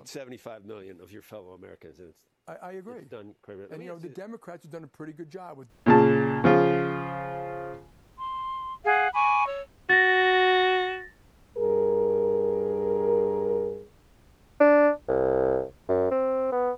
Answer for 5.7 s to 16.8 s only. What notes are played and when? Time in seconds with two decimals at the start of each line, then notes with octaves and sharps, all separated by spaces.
5.86 A#2 C#3 A5
6.44 C#3 F3 F4
8.18 C6
8.84 G#4 F5 F#5
9.14 G#5 B5 C#6 D6
9.45 C#5 E6
9.90 F#4 A6 A#6
11.57 G2 G#4 A#4
14.60 D4
15.09 C2
15.89 F#2
16.11 C4
16.52 B3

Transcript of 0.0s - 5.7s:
Trump? 75 million of your fellow Americans, and it's, I, I agree. it's done. I And mean, you know, the Democrats have done a pretty good job with